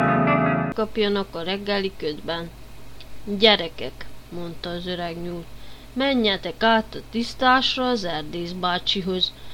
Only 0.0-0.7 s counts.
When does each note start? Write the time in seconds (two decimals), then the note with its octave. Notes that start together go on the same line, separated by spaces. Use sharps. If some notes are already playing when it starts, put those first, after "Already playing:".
Already playing: E2 C#3 F#3 A3
0.08 B3
0.27 D4
0.46 C#4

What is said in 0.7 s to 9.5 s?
kapjanak a reggeli ködben. Gyerekek, mondta az öreg nyúl, menjetek át a tisztásra az erdész bácsihoz.